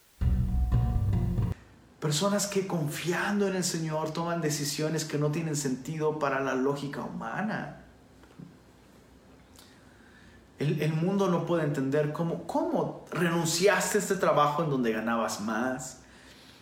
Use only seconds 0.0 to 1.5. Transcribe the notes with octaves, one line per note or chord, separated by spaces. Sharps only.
D#1 B1
D3
A#2 D3
G2
E1 F3
G#2 D#4